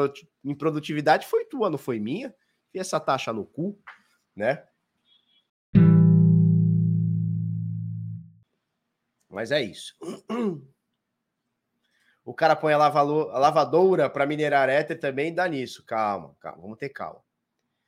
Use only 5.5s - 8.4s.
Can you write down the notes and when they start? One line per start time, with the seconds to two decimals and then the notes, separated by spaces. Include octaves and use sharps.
5.75 A2 E3 G3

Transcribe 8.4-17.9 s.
Mas é isso. O cara põe a, lavalo, a lavadora para minerar éter também dá nisso. Calma, calma, vamos ter calma.